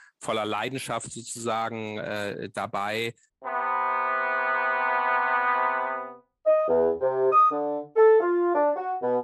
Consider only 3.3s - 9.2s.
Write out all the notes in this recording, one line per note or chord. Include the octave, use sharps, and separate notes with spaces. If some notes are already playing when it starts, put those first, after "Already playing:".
C3 B3
D#5
E2
C3
D#6
D3
A4
F4
D4
F#4
B2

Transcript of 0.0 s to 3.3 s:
voller Leidenschaft sozusagen äh, dabei,